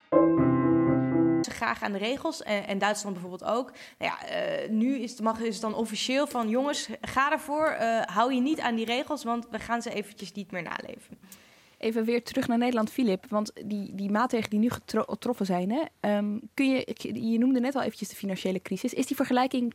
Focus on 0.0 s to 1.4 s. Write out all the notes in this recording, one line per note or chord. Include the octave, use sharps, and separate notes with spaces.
E3 C5
C3
E3
C3
E3